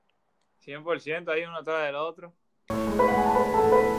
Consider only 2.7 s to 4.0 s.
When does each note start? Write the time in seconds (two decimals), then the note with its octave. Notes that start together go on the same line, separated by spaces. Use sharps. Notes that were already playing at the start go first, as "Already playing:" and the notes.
Already playing: A2 C#5 C#6
2.87 G#3
2.99 B4 B5
3.08 G#3 F#5
3.18 G#5
3.26 A5
3.35 G#3 B4 B5
3.54 A4 A5
3.60 A2
3.72 B4 B5